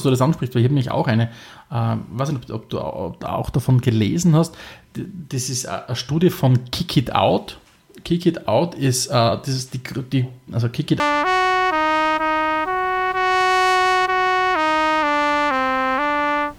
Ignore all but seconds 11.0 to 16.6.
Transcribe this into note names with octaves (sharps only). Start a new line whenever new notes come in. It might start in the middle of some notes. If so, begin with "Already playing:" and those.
Already playing: D4
F#4
D#4
D#4
F#4
F#4
F#4
D#4
D4
C4
D4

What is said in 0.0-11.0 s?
du das ansprichst, weil ich habe mich auch eine, äh, weiß nicht, ob du auch davon gelesen hast, das ist eine Studie von Kick It Out, Kick It Out ist, äh, das ist die, die, also Kick It